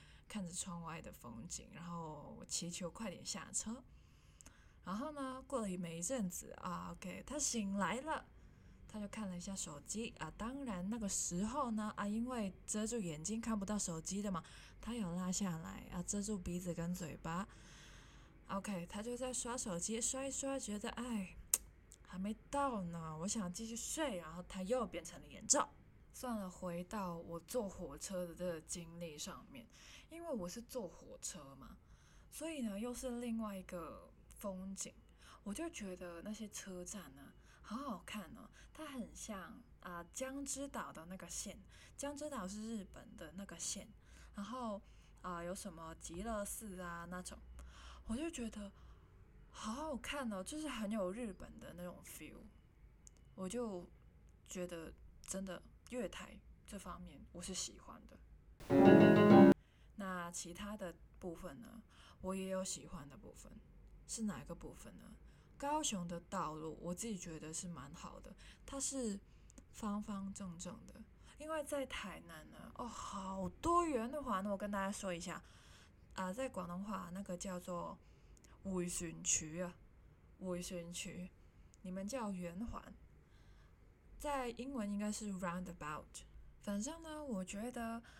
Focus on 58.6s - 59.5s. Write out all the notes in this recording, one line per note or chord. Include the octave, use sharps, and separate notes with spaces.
C#3 F#3
G3
E3 F#3 G#3
G#3
G#3
C#3 F3 G3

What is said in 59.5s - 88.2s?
那其他的部分呢，我也有喜欢的部分，是哪一个部分呢？高雄的道路，我自己觉得是蛮好的，它是方方正正的。因为在台南呢，哦，好多圆环，我跟大家说一下啊、在广东话那个叫做回旋区啊，回旋区，你们叫圆环，在英文应该是 roundabout。反正呢，我觉得